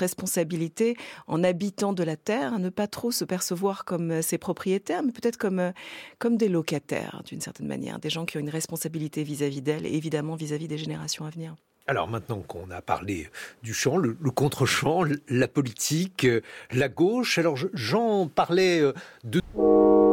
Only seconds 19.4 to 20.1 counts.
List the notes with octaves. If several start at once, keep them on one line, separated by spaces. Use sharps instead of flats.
G#3 D#4 F#4 A#4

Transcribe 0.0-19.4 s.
responsabilité en habitant de la terre, ne pas trop se percevoir comme euh, ses propriétaires, mais peut-être comme euh, comme des locataires d'une certaine manière, des gens qui ont une responsabilité vis-à-vis d'elle et évidemment vis-à-vis des générations à venir. Alors maintenant qu'on a parlé du champ, le, contre-champ, la politique, euh, la gauche, alors j'en parlais de